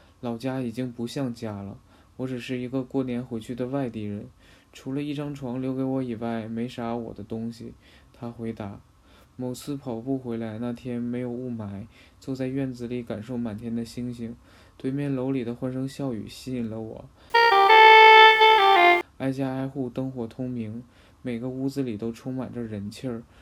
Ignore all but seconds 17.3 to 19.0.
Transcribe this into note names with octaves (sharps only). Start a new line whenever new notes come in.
A#4
G4
A4
A4
G4
F4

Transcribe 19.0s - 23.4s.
挨家挨户灯火通明，每个屋子里都充满着人气儿，